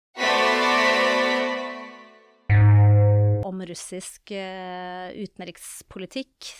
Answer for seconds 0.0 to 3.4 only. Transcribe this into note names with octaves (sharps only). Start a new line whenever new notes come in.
A3 B3 F#4 C5 D5 B6
G#2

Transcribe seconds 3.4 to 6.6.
om russisk eh, utenrikspolitikk,